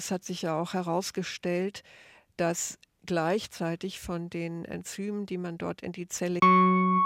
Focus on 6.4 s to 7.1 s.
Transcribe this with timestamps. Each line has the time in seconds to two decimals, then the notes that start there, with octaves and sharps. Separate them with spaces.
6.42 F#3 C#6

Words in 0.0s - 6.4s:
es hat sich ja auch herausgestellt, dass gleichzeitig von den Enzymen, die man dort in die Zelle